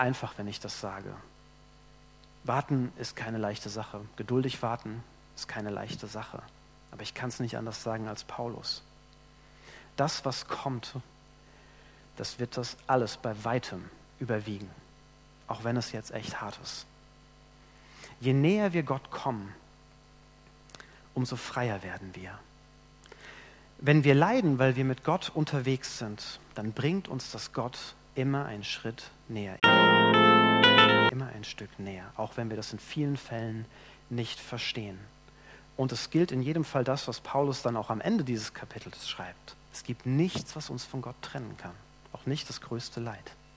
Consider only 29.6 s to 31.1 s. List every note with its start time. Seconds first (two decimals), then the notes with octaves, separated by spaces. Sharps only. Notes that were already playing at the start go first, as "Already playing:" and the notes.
29.64 A2 F3 G#3 C4 A#4
30.14 A4
30.64 B4
30.78 A4
30.89 A#4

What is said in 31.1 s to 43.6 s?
immer ein Stück näher, auch wenn wir das in vielen Fällen nicht verstehen. Und es gilt in jedem Fall das, was Paulus dann auch am Ende dieses Kapitels schreibt. Es gibt nichts, was uns von Gott trennen kann, auch nicht das größte Leid.